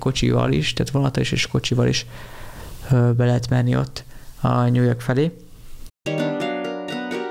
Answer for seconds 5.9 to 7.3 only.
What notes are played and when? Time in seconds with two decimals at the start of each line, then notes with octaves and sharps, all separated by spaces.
6.06 D#3 G3 C#5
6.18 B3 D4
6.40 F#3 F5
6.64 A#4
6.88 B3 B4 A#5
7.11 F#4 G4 A#4 F#5